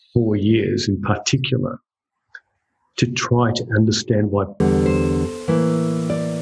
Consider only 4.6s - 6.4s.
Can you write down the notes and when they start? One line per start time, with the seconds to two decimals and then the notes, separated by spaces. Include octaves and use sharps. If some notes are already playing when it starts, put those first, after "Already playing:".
Already playing: E2 D3 G3
4.86 C5
5.48 A2 E3 A#3 E4
6.10 D5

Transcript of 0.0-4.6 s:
four years in particular to try to understand why